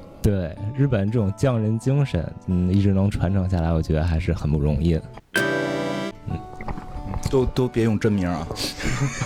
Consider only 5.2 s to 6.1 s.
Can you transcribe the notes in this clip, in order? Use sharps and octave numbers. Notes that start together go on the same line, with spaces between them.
E2 G2 A#2 C#3 G3 E4 G6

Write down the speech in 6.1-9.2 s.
嗯都都别用真名啊。